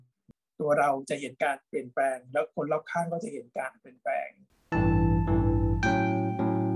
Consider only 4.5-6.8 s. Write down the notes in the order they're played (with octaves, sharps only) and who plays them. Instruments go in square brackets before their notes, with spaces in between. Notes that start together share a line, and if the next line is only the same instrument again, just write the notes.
[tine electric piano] A1 G2 E3 A5
A1 G2 E3
A2 F#3 C#4 G5
A2 F#3 C#4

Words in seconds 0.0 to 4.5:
ๆ ตัวเราจะเห็นการเปลี่ยนแปลง แล้วคนรอบข้างก็จะเห็นการเปลี่ยนแปลง